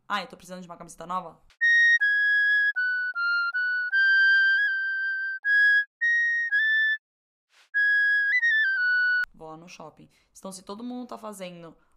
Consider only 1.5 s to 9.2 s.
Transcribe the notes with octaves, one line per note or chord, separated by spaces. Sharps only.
A#6
G#6
F#6
F6
F#6
G6
G#6
G6
G#6
A#6
G#6
A6
G#6
B6
A#6
A6
G6
F#6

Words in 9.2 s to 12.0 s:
Vou lá no shopping. Então, se todo mundo tá fazendo